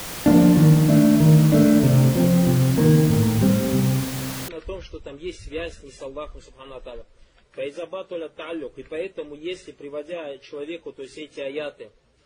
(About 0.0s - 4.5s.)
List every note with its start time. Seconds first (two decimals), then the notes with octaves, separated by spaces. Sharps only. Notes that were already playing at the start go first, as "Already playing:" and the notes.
0.26 F3 A#3 D4
0.57 D#3
0.88 A3 D4
1.20 D#3
1.52 A3 D4
1.83 C3
2.15 F3 C4
2.47 C3
2.78 D#3 A#3
3.10 A2
3.41 G3 C4
3.73 C3